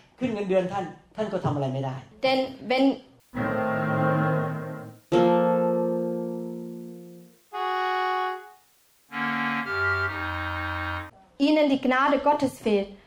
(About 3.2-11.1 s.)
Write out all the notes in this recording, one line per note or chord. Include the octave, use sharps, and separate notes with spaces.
A2 D#3 C4
F3 A#3 A4
F#4 G#4
D3 A#3 C#4
F#2 G4 F6
F2 D#4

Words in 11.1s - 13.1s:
Ihnen die Gnade Gottes fehlt,